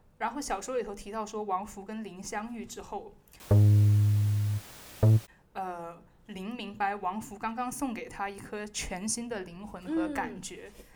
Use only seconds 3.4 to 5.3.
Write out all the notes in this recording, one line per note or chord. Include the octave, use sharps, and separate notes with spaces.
G#2
A2